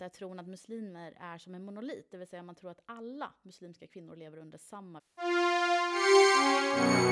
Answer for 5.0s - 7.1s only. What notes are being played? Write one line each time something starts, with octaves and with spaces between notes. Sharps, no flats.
F4
G4 C6 C#7
C#4
F#2 B2 C#7